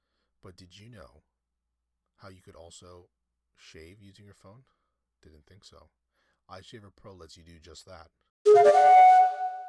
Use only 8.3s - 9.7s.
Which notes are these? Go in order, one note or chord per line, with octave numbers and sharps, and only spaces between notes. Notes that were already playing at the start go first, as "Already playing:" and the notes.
G#4
F5
D5
F#5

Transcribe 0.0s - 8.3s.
but did you know how you could also shave using your phone? Didn't think so. iShaver Pro lets you do just that,